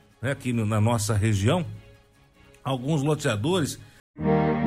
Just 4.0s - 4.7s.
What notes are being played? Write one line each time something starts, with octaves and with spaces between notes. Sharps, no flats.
D#2 D#3 G3 A#3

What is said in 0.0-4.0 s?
né, aqui no, na nossa região, alguns loteadores